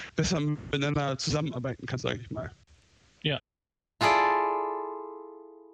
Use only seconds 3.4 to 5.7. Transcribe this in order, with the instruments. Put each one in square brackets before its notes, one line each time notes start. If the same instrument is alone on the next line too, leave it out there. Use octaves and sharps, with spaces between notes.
[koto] E4 F4 G#4 A4 D5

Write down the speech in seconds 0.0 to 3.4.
besser miteinander zusammenarbeiten kann, sage ich mal. Ja.